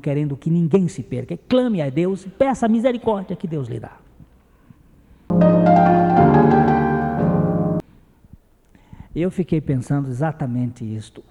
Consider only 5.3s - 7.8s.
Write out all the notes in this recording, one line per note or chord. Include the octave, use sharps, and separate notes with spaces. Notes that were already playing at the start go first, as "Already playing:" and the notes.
Already playing: A#1 G#2 F3 G#3
D#4 D#5
F5
G5
F4 F5
G5
D#2 D3 G3 A#3 F4 F5
G#4 G#5
G4 G5
G4 G5
A#1 G#2 D#3 G#3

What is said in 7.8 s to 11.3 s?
Eu fiquei pensando exatamente isto.